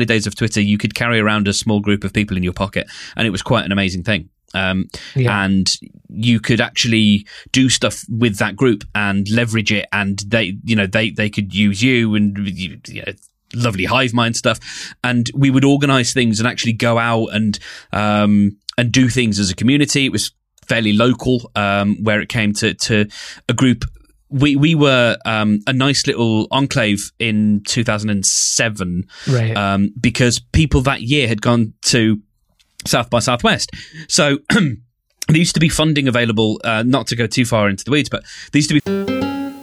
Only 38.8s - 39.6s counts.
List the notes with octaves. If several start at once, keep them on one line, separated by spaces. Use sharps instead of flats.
G3
C4
C#4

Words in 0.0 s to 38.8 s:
days of Twitter, you could carry around a small group of people in your pocket, and it was quite an amazing thing. Um, Yeah. and you could actually do stuff with that group and leverage it, and they, you know, they they could use you and you, you know, lovely hive mind stuff, and we would organize things and actually go out and um and do things as a community. It was fairly local um, where it came to to a group. We we were um, a nice little enclave in 2007 Right. um, because people that year had gone to South by Southwest. So there used to be funding available, uh, not to go too far into the weeds, but there used to be